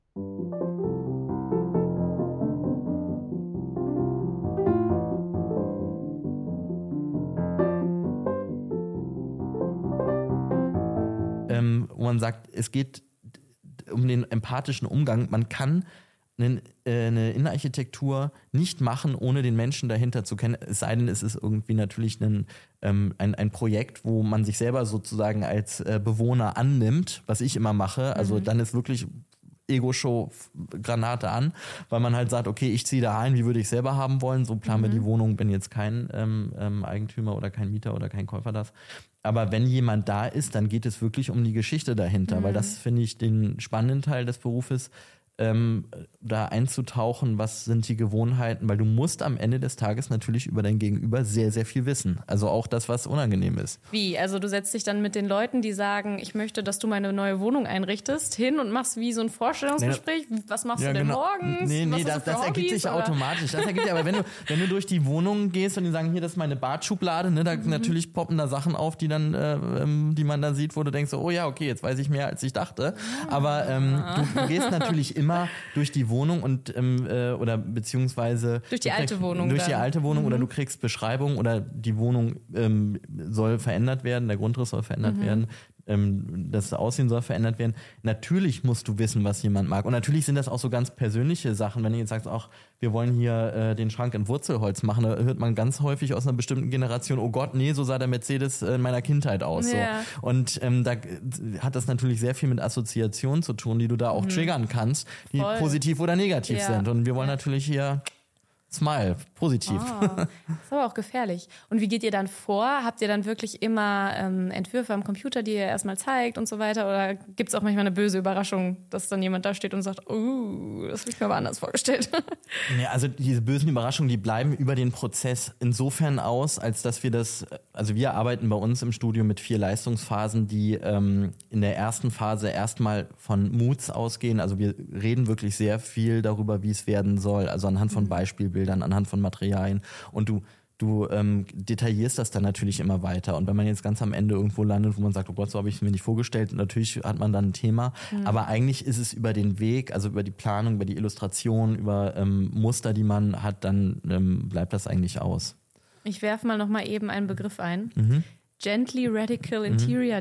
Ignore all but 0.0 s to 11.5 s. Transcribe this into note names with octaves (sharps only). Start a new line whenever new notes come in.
G2
F3
D5
F3 C5
G4
C2 A4
C3
C2
F3 A4
F1 A4
F2
F1 F4
D3 A3
G1 C4
F2 D4
G1
F3
C2
C3 F4
D4
C2 F4
F3
A1
G4
A2 F4
A1
F3
A1
A4
G2 C5
A1
D3
G1
F2
F3
D3
F1
F2
F3 D5
F3
G1
G2 C5
G1
F3 A4
C2
C3
C2
A4
F3 C5
C2
D5
C5
C3 D5
C2
F3 C4
A1
A2 A3
A1